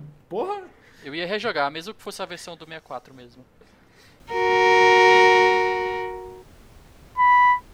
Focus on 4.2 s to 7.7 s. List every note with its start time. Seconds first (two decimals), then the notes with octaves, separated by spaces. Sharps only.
4.32 F#4 A#4
7.18 B5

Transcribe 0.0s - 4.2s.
Porra. Eu ia rejogar, mesmo que fosse a versão do 64 mesmo.